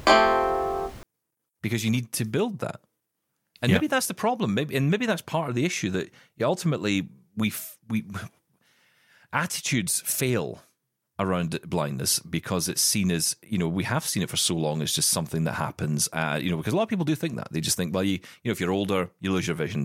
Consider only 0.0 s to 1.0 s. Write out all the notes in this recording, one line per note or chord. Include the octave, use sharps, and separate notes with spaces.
F3 A3 C4 G4